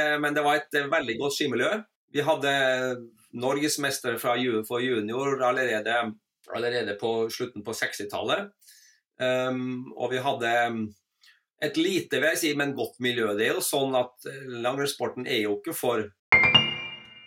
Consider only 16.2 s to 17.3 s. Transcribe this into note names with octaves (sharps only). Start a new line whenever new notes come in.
C7
D7
F7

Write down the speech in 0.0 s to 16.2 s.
men det var et veldig godt skimiljø. Vi hadde norgesmester for junior allerede allerede på slutten på 60-tallet. Um, ehm, og vi hadde et lite, vil jeg si, men godt miljø. Det jo sånn at eh, langrennssporten er jo ikke for,